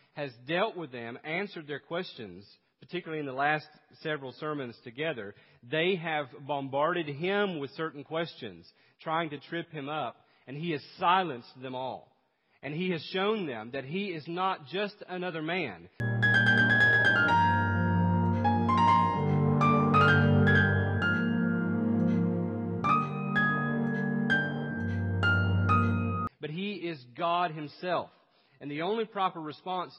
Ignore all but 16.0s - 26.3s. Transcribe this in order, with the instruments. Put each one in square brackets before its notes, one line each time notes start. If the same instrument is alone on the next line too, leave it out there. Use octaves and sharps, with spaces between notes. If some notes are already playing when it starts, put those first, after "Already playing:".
Already playing: [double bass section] A#2 G3 A#3 [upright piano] G#6
[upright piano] G#6
G6
G6
G6
G#6
G#6
G#6
G6
F6
[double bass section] G2 F3 A#3 [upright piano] A#5
[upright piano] G#5
C6
A#5
C6
[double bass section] G2 D3 G3 A#3
[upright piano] D6
D#6
F6
G6
G#6
G6
[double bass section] G#2 F3 A#3 [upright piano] F6
[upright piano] D6
[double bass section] D3 G3 A#3 [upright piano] D#6
[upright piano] G#6
G6
[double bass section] G2 F3 A#3
[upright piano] F6
D#6